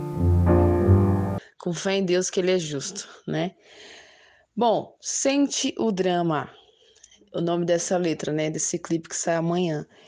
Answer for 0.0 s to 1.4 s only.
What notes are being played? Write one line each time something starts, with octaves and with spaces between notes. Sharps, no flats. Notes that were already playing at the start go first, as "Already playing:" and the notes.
Already playing: D3 F3
F2
A#1 A#2 F3 D4 F4
G2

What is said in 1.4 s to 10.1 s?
com fé em Deus que Ele é justo, né? Bom, Sente o Drama, o nome dessa letra, né? Desse clipe que sai amanhã.